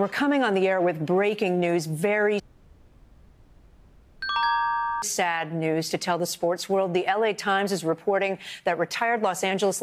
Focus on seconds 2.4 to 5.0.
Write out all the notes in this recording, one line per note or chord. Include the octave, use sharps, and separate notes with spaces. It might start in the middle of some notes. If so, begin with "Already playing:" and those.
G6
D6
A#5
G#6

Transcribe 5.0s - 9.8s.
sad news to tell the sports world. The LA Times is reporting that retired Los Angeles